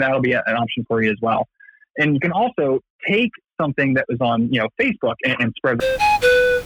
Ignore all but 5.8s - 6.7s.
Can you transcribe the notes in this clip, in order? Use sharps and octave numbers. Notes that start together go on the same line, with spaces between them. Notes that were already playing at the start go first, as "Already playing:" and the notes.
C5
G#5
B4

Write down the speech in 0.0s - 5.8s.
That'll be a- an option for you as well. And you can also take something that was on you know Facebook and, and spread